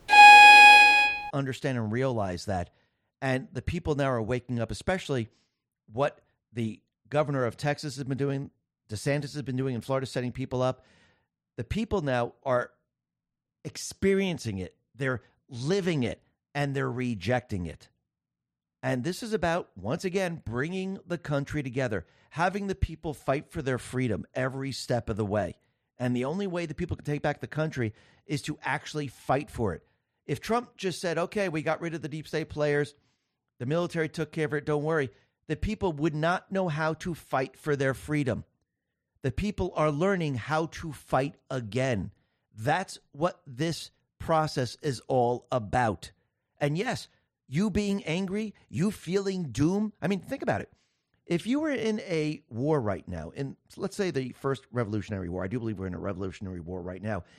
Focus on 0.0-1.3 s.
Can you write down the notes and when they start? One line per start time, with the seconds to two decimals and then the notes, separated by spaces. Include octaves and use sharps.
0.11 G#5